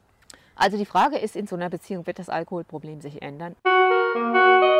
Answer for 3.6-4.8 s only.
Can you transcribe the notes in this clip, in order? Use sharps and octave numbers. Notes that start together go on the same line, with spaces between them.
F#4
A#4
A#3
F#4
D#5